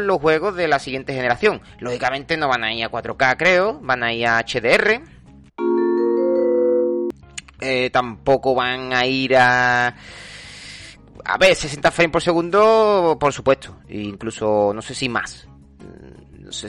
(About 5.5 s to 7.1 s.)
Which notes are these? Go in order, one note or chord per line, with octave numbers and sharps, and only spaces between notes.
A#3 C#4 F4 G#4
A4
A#4
C5
B4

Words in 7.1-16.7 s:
Eh, tampoco van a ir a a ver, 60 frames por segundo, por supuesto, e incluso no sé si más. Mm,